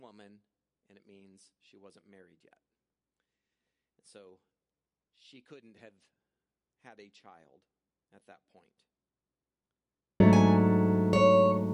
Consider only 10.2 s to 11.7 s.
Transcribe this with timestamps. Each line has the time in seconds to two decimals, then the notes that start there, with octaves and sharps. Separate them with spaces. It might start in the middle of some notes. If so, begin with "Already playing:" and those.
Already playing: G#2 F#3 A3 D4
10.33 G#5
11.13 C#5